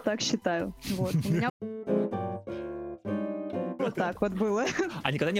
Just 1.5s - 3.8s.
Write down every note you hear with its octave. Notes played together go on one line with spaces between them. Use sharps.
A3
D3 F3 F#3 G#3 C4 E4
G2 A#2 F#3 D5 G5
D2 D#3 F4 C#5
G3 G#3 D4 D#4 C#5
F3 F#3 B3 C4 D4 F4